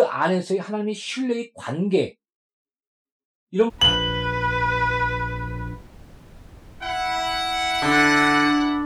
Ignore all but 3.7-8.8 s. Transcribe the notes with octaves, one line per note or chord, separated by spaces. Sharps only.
A#1 B4 F#7
E4 F#5
D3